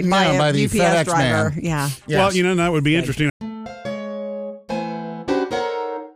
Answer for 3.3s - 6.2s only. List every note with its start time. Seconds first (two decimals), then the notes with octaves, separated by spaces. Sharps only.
3.41 A3
3.66 C5 F5
3.85 G#3 C#5
4.69 E3 A3 B3 C5 G#5
5.28 C#4 D4 F#4 G4 B4 C5
5.51 D#4 A4 A#4 C5 C#5 F#5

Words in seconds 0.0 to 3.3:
no, by a by the UPS FedEx driver. man. Yeah. Well, you know, that would be interesting.